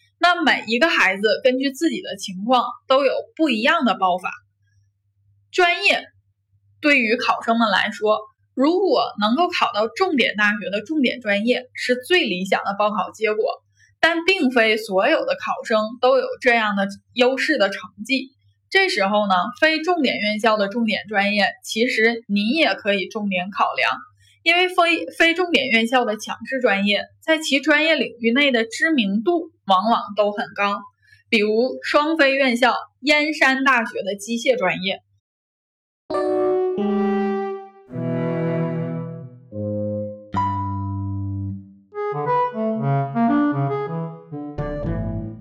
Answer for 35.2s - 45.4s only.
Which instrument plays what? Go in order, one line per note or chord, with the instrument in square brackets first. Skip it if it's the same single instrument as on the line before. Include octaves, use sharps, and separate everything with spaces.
[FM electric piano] D#4 D5 [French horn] F#4
[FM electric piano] G#3 [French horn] G4
[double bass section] B2 E3
[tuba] G#2 [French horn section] C5
[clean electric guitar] G2 B5
[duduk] G#4
D3
B4
A3
C#3
A#3
D4
C#3
G#4
E3
[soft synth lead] D3
[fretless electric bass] D1 D3 [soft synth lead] D5
[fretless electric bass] G1 E3 [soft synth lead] A2